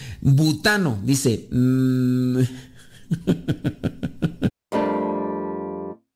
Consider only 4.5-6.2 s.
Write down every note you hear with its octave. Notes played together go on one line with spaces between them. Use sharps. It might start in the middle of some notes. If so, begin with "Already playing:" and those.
F2 G3 A3 D4 A#4